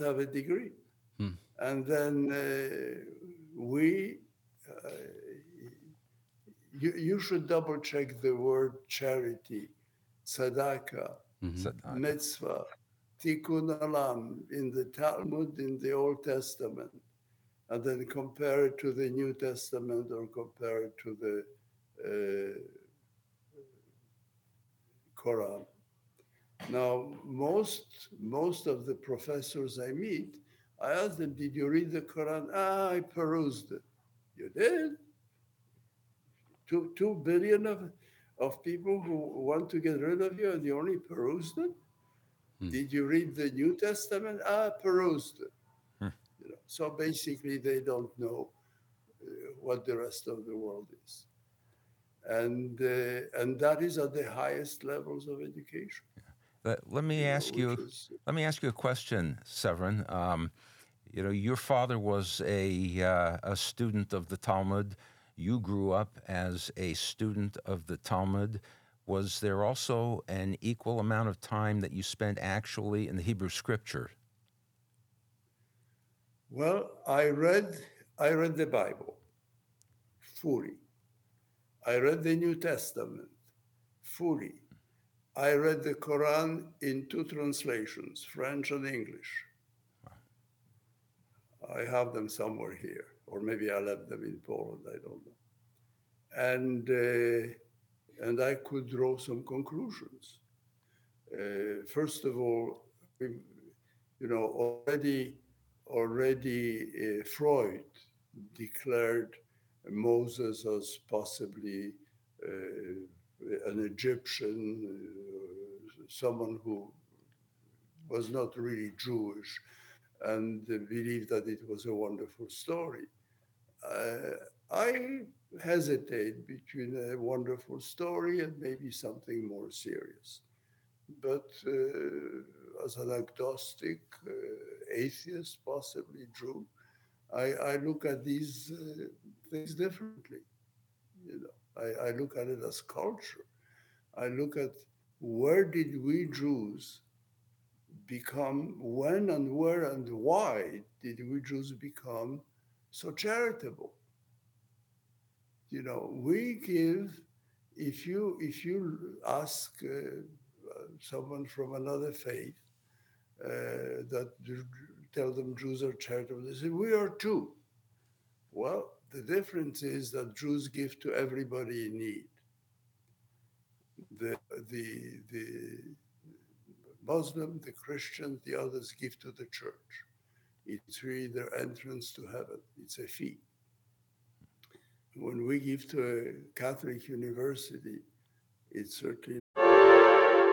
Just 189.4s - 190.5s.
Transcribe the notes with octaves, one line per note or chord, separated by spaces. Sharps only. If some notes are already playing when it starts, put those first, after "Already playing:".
F4 G4 A4 A#4 C#5 D5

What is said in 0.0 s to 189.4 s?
have a degree. Hmm. And then uh, we, uh, you, you should double check the word charity, tzedakah, So, uh, mitzvah, tikkun olam in the Talmud in the Old Testament, and then compare it to the New Testament or compare it to the uh, Quran. Now, most most of the professors I meet, I ask them, "Did you read the Quran?" Ah, I perused it. You did. Two two billion of of people who want to get rid of you, and you only perused it. Did you read the New Testament? Ah, perused it. You know, so basically, they don't know uh, what the rest of the world is, and uh, and that is at the highest levels of education. let, let me you know, ask you. is- Let me ask you a question, Severyn. Um, you know, your father was a uh, a student of the Talmud. You grew up as a student of the Talmud. Was there also an equal amount of time that you spent actually in the Hebrew Scripture? Well, I read I read the Bible fully. I read the New Testament fully. I read the Quran in two translations, French and English. I have them somewhere here, or maybe I left them in Poland. I don't know. And uh, and I could draw some conclusions. Uh, first of all, you know, already already uh, Freud declared Moses as possibly uh, an Egyptian, uh, someone who was not really Jewish, and believed that it was a wonderful story. Uh, I hesitate between a wonderful story and maybe something more serious. But uh, as an agnostic, uh, atheist, possibly Jew, I, I look at these uh, things differently. You know, I, I look at it as culture. I look at where did we Jews become, when and where and why did we Jews become so charitable? You know, we give. If you if you ask uh, someone from another faith uh, that tell them Jews are charitable, they say we are too. Well, the difference is that Jews give to everybody in need. The the the Muslim, the Christian, the others give to the church. It's really their entrance to heaven. It's a fee. When we give to a Catholic university, it's certainly